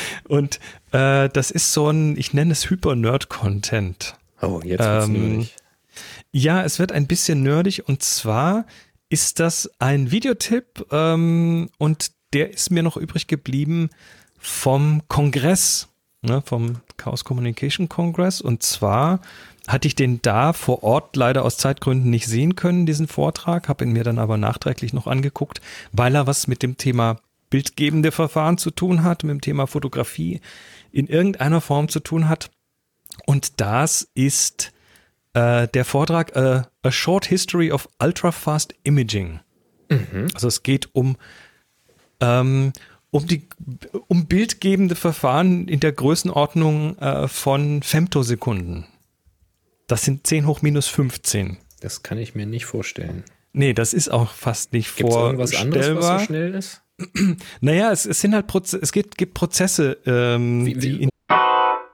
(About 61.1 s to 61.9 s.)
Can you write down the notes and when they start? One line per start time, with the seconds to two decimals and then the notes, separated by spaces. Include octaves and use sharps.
61.30 D#4 F#4 A4 B4 C5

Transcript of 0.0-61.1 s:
Und äh, das ist so ein, ich nenne es Hyper-Nerd-Content. Oh, jetzt wird's Ähm, nerdig. Ja, es wird ein bisschen nerdig und zwar ist das ein Videotipp ähm, und der ist mir noch übrig geblieben vom Kongress, ne, vom Chaos Communication Congress und zwar hatte ich den da vor Ort leider aus Zeitgründen nicht sehen können, diesen Vortrag, habe ihn mir dann aber nachträglich noch angeguckt, weil er was mit dem Thema bildgebende Verfahren zu tun hat, mit dem Thema Fotografie in irgendeiner Form zu tun hat. Und das ist äh, der Vortrag äh, A Short History of Ultra-Fast Imaging. Also es geht um, ähm, um, die, um bildgebende Verfahren in der Größenordnung äh, von Femtosekunden. Das sind 10 hoch minus 15. Das kann ich mir nicht vorstellen. Nee, das ist auch fast nicht Gibt es irgendwas anderes, was vorstellbar. so schnell ist? Naja, es, es sind halt Proze es gibt, gibt Prozesse, ähm, Wie- wie- die in